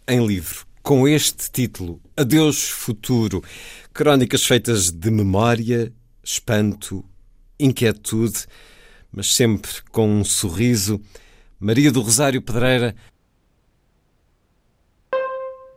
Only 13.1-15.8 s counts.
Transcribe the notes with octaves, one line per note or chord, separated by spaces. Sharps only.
C5